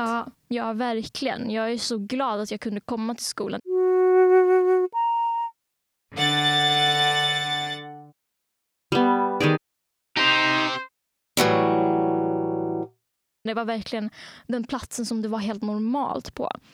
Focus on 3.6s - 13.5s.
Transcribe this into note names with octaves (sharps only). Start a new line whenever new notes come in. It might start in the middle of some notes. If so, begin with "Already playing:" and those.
F#4
A#5
D3 F#5 A6
G3 B3
D#3 G4 G#4 D5
C4 D#4 G4 C5
A2 E3 F#3 G3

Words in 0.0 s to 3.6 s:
Ja, ja, verkligen. Jag är så glad att jag kunde komma till skolan.